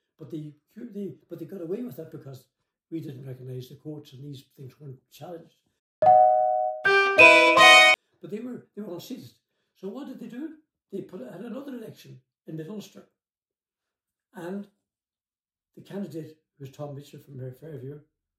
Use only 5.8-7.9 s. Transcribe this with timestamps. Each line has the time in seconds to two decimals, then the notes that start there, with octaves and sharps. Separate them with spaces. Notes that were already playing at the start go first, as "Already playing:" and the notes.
6.02 D#5 F#5
6.85 G4 G6
7.18 E4 B4 D#5 D#7 E7
7.57 D#5 F#5 C6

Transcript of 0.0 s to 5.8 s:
But they, they, but they got away with that because we didn't recognise the courts and these things weren't challenged.